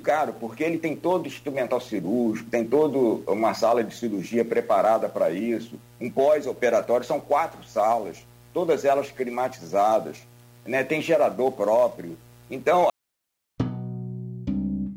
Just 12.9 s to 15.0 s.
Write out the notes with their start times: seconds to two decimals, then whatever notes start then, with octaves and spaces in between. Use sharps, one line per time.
13.60 B2 F#3 B3
14.47 C#2 G3 C4 D4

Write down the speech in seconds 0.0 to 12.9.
caro, porque ele tem todo instrumental cirúrgico, tem toda uma sala de cirurgia preparada para isso, um pós-operatório, são quatro salas, todas elas climatizadas, né, tem gerador próprio. Então